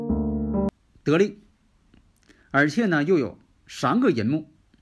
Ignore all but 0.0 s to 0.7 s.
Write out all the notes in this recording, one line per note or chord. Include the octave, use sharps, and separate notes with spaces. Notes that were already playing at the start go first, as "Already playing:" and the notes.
Already playing: D3 A#3
D2
G3